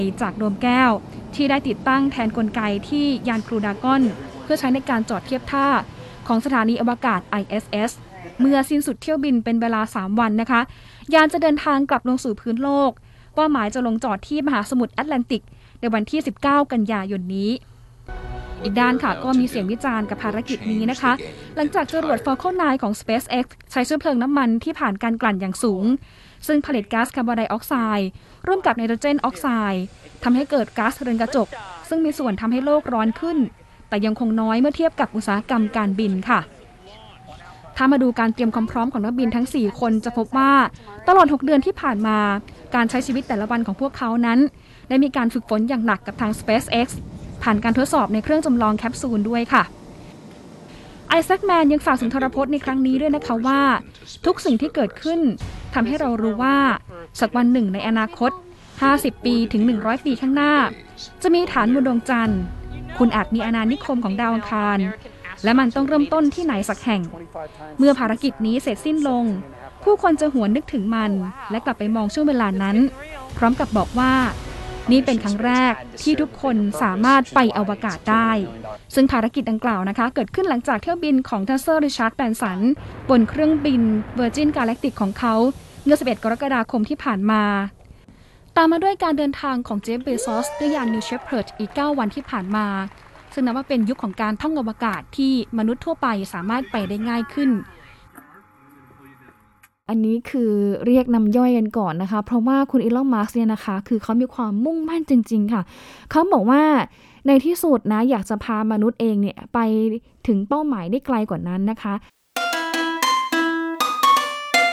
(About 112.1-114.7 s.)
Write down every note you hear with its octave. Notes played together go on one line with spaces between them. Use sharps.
F5
E4
E4
C6
E4
D#6
C#6
D5
F5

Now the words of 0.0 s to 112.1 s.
จากโดมแก้วที่ได้ติดตั้งแทนกลไกที่ยานครูดากอนเพื่อใช้ในการจอดเทียบท่า ของสถานีอวกาศ ISS เมื่อสิ้นสุดเที่ยวบินเป็นเวลา 3 วันนะคะ ยานจะเดินทางกลับลงสู่พื้นโลกเป้าหมายจะลงจอดที่มหาสมุทรแอตแลนติก ในวันที่ 19 กันยายนนี้ อีกด้านค่ะก็มีเสียงวิจารณ์กับภารกิจนี้นะคะ หลังจากจรวด Falcon 9 ของ SpaceX ใช้เชื้อเพลิงน้ำมันที่ผ่านการกลั่นอย่างสูง ซึ่งผลิตก๊าซคาร์บอนไดออกไซด์ร่วมกับไนโตรเจนออกไซด์ทำให้เกิดก๊าซเรือนกระจกซึ่งมีส่วนทำให้โลกร้อนขึ้นแต่ยังคงน้อยเมื่อเทียบกับอุตสาหกรรมการบินค่ะ ถ้ามาดูการเตรียมความพร้อมของนักบินทั้ง 4 คนจะพบว่า ตลอด 6 เดือนที่ผ่านมา การใช้ชีวิตแต่ละวันของพวกเขานั้น ได้มีการฝึกฝนอย่างหนักกับทาง SpaceX ผ่านการทดสอบในเครื่องจำลองแคปซูลด้วยค่ะไอแซคแมนยังฝากสุนทรพจน์ในครั้งนี้ด้วยนะคะว่าทุกสิ่งที่เกิดขึ้นทำให้เรารู้ว่าสักวันหนึ่งในอนาคต 50 ปีถึง 100 ปีข้างหน้า จะมีฐานบนดวงจันทร์คุณอาจมีอาณานิคมของดาวอังคารและมันต้องเริ่มต้นที่ไหนสักแห่งเมื่อภารกิจนี้เสร็จสิ้นลงผู้คนจะหวนนึกถึงมันและกลับไปมองช่วงเวลานั้นพร้อมกับบอกว่านี่เป็นครั้งแรกที่ทุกคนสามารถไปอวกาศได้ซึ่งภารกิจดังกล่าวนะคะ เกิดขึ้นหลังจากเที่ยวบินของทัสเซอร์ริชาร์ดแบนสันบนเครื่องบิน Virgin Galactic ของเขา เมื่อ11 กรกฎาคมที่ผ่านมา ตามมาด้วยการเดินทางของเจฟเบซอสด้วยยาน New Shepard อีก 9 วันที่ผ่านมา ซึ่งนับว่าเป็นยุคของการท่องอวกาศที่มนุษย์ทั่วไปสามารถไปได้ง่ายขึ้นอันนี้คือเรียกนำย่อยกันก่อนนะคะ เพราะว่าคุณอีลอนมาร์กเนี่ยนะคะ คือเขามีความมุ่งมั่นจริง ๆ ค่ะเขาบอกว่าในที่สุดนะอยากจะพามนุษย์เองเนี่ยไปถึงเป้าหมายได้ไกลกว่านั้นนะคะ